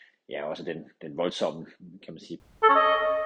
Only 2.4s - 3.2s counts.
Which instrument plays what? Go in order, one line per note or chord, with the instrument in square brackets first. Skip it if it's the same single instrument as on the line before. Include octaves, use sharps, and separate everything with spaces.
[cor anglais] A4
C#4
D#5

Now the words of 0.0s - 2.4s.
ja, også den, den voldsomme kan man sige,